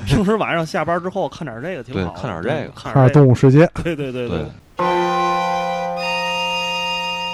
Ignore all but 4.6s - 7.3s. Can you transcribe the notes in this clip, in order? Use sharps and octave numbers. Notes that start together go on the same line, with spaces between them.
F3 B4 G5
A#5 D#6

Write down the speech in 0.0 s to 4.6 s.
平时晚上下班之后看点这个挺对好的，看点这个看看点这个动物世界， 对对对对，